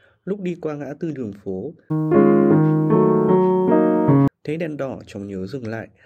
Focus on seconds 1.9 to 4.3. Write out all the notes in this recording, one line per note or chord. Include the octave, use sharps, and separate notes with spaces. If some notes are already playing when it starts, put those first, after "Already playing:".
Already playing: D#3
G#3 C#4 F4
D#3
F#3 A3
F#3
A#3 D#4
C#3